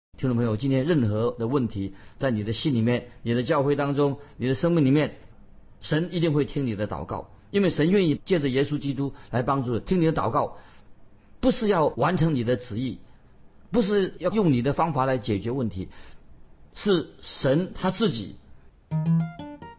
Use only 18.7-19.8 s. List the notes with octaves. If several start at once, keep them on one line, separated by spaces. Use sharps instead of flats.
D#3
E3
F5
D4
A#4